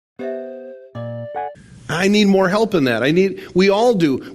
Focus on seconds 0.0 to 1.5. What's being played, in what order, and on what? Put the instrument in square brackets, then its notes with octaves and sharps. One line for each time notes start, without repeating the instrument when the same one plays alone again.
[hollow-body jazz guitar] B3 [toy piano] G4 D#5 E5 [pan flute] C5
[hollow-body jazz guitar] A#2 [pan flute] D5 [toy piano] D#5 D6
[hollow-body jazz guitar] A4 F#5 G#5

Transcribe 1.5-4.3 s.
I need more help in that. I need, we all do.